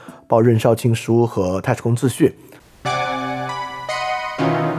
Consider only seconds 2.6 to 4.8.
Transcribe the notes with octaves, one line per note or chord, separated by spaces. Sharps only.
C3 D5 F#5 G#5 D6
B5
D#5 F#5 B5 C6 C#7 D#7
B2 D#3 E3 C#4 D#4 F4